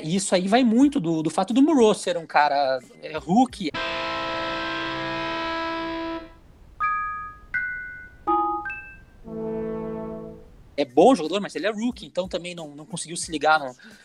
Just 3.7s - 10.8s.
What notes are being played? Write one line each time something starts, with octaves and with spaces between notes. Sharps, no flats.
E4 C5
D#6 G#6 D7
F#6 G6 B6 C7
E4 F4 G#5 D#6
G6 E7
F#2 E3 A3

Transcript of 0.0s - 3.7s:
E isso aí vai muito do, do fato do Murrow ser um cara é rookie,